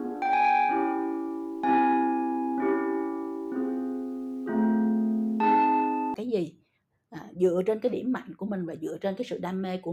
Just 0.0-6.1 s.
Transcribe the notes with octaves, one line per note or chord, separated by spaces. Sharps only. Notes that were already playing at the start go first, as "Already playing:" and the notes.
Already playing: B3 D4 F4 G#4
G5
G#5
G5
C#4 E4 G4
C4 E4 G4 G#5
C#4 E4 G4
C4 F4 G#4
A3 C4 F4 G#4
C4 D#4 G#4 A5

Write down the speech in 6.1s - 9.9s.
cái gì à, dựa trên cái điểm mạnh của mình và dựa trên cái sự đam mê của